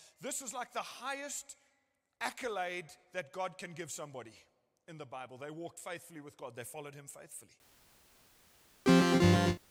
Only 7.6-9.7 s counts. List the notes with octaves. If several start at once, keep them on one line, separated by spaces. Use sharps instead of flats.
F3 C4 G4
G2 F3 F4